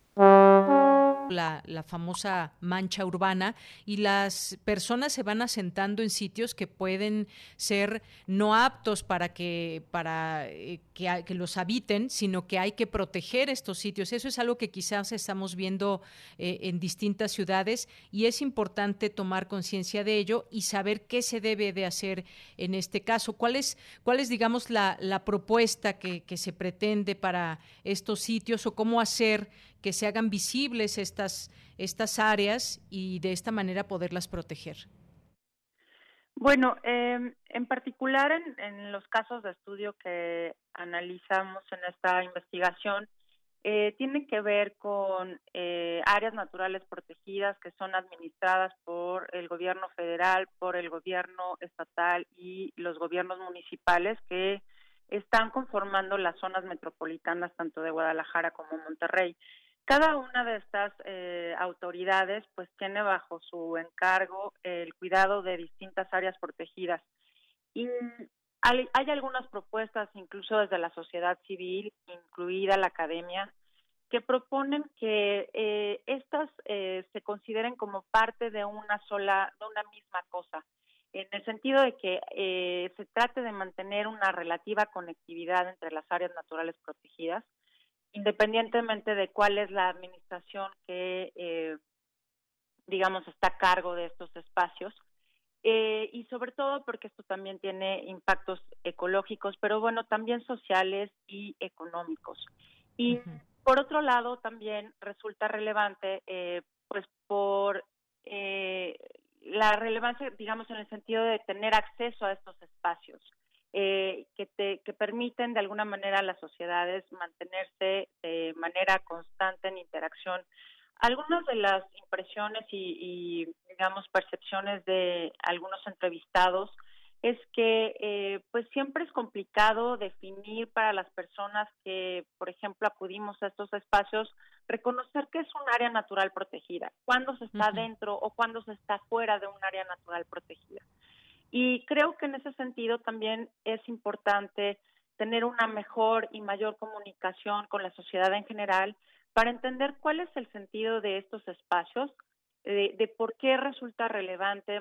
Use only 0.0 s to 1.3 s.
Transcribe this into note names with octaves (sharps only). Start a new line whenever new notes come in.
G3
C#4